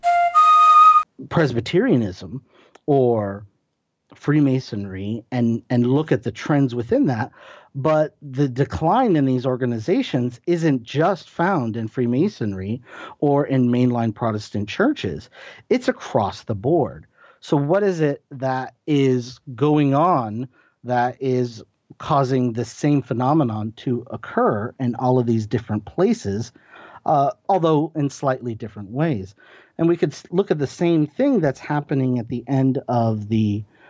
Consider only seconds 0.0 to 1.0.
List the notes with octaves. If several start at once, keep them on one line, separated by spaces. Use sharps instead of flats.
F5
D#6